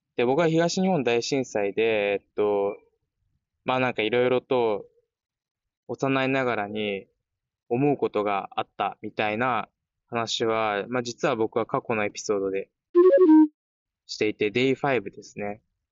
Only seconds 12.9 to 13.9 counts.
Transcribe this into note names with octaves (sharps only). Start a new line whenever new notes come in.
F4
F#4
C#5
F#4
D#4